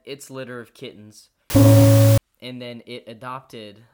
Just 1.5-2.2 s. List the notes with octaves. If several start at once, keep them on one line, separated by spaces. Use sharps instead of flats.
A2 C#4
A2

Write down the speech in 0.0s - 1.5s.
its litter of kittens,